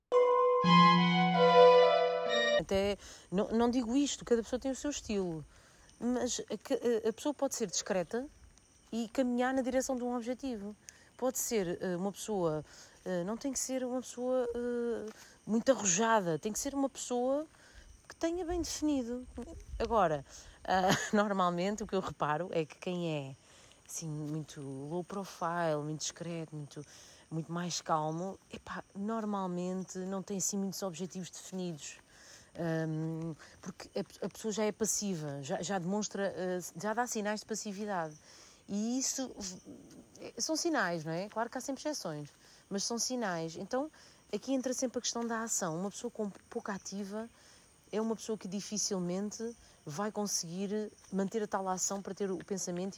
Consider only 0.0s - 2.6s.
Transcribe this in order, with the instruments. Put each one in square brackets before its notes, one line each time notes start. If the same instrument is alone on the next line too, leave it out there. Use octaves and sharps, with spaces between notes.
[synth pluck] B4 C6
[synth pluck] F3 [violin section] G#5 B5 C6
[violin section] F#5
[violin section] B4 D5 [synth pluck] F5
[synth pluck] E5
[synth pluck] A#3 [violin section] D5 A#6